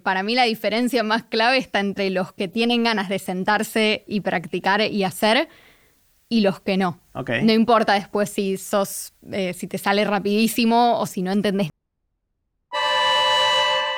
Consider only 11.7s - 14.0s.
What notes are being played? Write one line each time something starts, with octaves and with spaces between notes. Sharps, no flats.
C5 D5 A5 B5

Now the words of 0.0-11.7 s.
Para mí la diferencia más clave está entre los que tienen ganas de sentarse y practicar y hacer y los que no. No importa después si sos, eh, si te sale rapidísimo o si no entendés